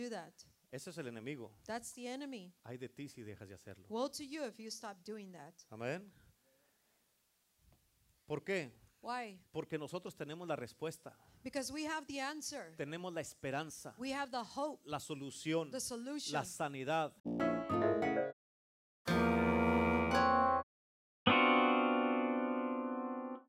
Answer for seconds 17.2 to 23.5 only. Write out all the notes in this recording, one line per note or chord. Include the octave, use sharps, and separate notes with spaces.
A#1
C#4 E4 G#4 F5 C#6
F1 G#2 A3 F4 D#6
A2 G#3 A#4 D#5 E5
C#3 E4 F5 F#5
C5 D5
E2 F3 A#3
C4 C#5 F#5
B3 C4 D4 F4 F#4